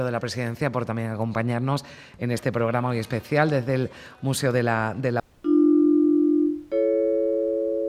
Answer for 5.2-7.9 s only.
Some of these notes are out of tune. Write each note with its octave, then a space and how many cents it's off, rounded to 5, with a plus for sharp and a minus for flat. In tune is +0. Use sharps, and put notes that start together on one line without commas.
D4 +35 F4 -25
E4 +30 A4 -25 C#5 +0